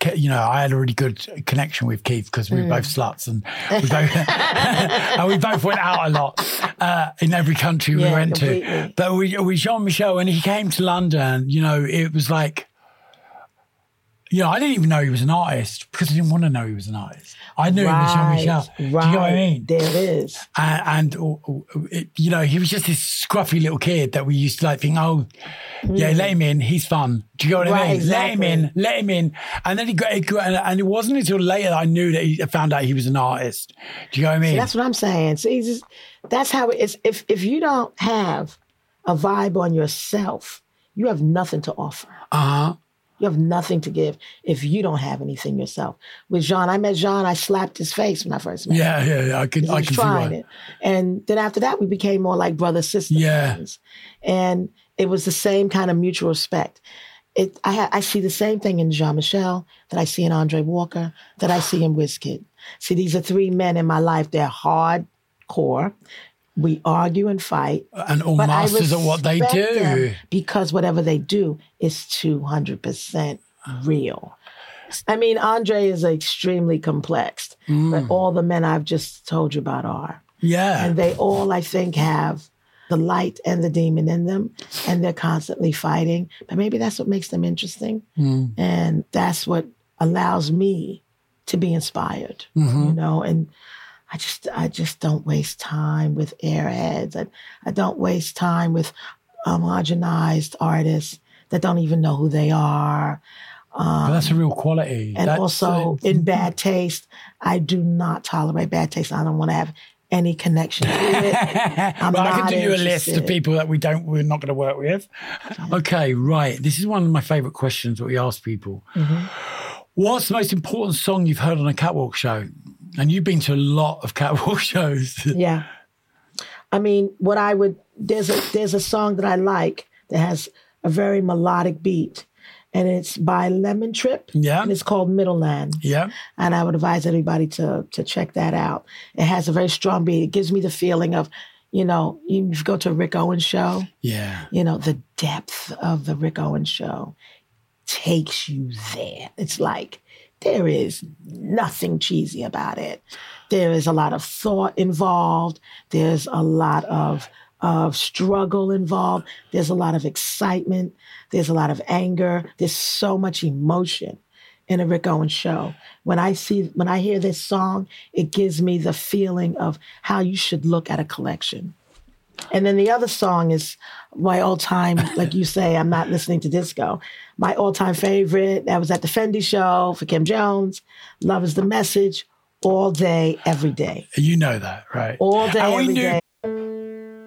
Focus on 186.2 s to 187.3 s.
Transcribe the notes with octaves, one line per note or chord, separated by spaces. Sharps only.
A3